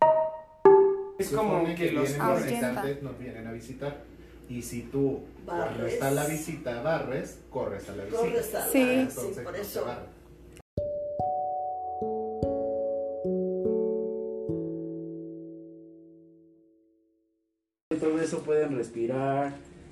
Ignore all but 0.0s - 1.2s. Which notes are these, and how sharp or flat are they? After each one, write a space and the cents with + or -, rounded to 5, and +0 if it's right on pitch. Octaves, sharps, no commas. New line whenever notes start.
D#5 +25 A#5 +0
G4 +0 A5 -25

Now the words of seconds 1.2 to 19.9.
Es como supone que los visitantes, nos vienen a visitar. Y si tú, cuando Barres. está la visita, barres, corres a la visita. Corres a la- Sí. sí, Entonces por no se eso. todo eso pueden respirar